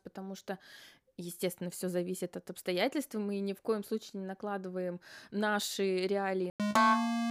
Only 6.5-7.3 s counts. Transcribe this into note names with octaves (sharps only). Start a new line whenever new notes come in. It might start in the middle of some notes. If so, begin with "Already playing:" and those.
G#3
A3 A#3